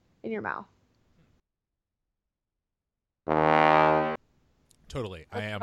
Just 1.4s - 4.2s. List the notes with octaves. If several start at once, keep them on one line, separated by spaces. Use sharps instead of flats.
D#2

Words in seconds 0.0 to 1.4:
in your mouth.